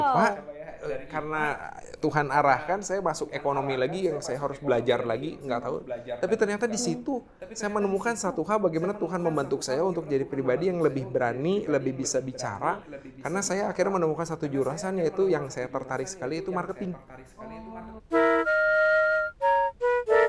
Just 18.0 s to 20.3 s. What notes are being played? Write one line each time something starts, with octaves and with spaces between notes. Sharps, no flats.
E4 A#4 E5
D#5 F6
C#5 A#5
B4
A4 A#4 D5 E5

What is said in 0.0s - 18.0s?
IPA eh, karena Tuhan arahkan saya masuk ekonomi lagi yang saya harus belajar lagi nggak tahu. Tapi ternyata di situ saya menemukan satu hal bagaimana Tuhan membentuk saya untuk jadi pribadi yang lebih berani, lebih bisa bicara. Karena saya akhirnya menemukan satu jurusan yaitu yang saya tertarik sekali itu marketing.